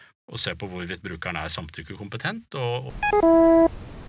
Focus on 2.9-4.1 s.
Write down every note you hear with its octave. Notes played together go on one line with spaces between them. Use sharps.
G#5
G#4
E4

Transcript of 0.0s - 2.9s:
og se på hvorvidt brukeren er samtykkekompetent, og,